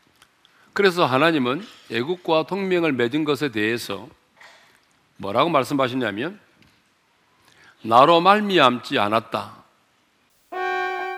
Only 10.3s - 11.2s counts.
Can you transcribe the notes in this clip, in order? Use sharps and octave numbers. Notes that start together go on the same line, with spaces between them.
F#4 G5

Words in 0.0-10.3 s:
그래서 하나님은 애국과 동맹을 맺은 것에 대해서 뭐라고 말씀하셨냐면 나로 말미암지 않았다.